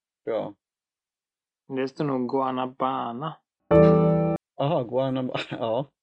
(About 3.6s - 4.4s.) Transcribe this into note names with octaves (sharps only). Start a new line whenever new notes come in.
E2 E3 G3 A4 D5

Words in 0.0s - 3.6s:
Ja. det står nog guanabana.